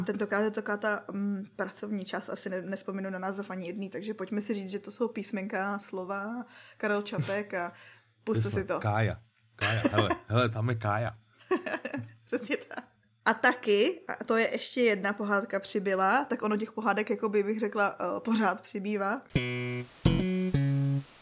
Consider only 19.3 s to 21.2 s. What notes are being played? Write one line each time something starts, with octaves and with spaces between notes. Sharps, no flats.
B2
F1 E3
F#3
C#3